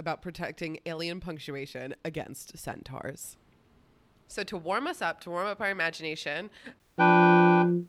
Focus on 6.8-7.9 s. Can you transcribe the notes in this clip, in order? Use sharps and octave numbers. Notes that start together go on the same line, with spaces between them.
F3 D4 B4 G5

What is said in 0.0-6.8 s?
about protecting alien punctuation against centaurs. So, to warm us up, to warm up our imagination,